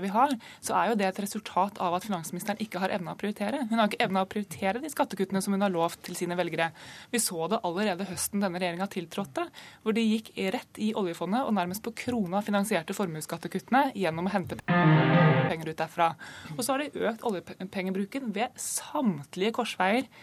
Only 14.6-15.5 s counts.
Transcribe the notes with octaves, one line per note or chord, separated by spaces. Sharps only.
F3
D#3
C3
F3
D#3
C3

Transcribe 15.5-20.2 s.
penger ut derfra. Og så har de økt oljepengebruken ved samtlige korsveier